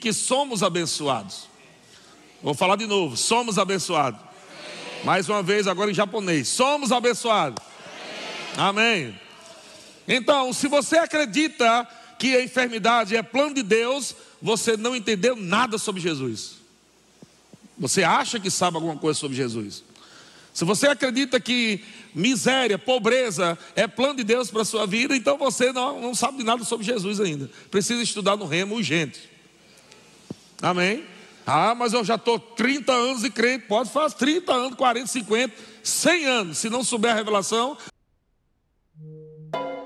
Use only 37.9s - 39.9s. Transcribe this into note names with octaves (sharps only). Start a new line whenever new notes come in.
D#3
C#4 B4 C5 F5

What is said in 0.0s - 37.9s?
que somos abençoados. Vou falar de novo: somos abençoados. Mais uma vez, agora em japonês: somos abençoados. Amém. Então, se você acredita que a enfermidade é plano de Deus, você não entendeu nada sobre Jesus. Você acha que sabe alguma coisa sobre Jesus. Se você acredita que miséria, pobreza é plano de Deus para a sua vida, então você não, não sabe de nada sobre Jesus ainda. Precisa estudar no remo urgente. Amém? Ah, mas eu já estou 30 anos de crente. Pode fazer 30 anos, 40, 50, 100 anos. Se não souber a revelação,